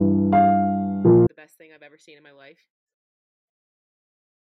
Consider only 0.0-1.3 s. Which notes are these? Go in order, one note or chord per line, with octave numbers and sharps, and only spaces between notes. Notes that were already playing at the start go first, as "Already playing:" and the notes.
Already playing: G2 E3
F5
A#2 F3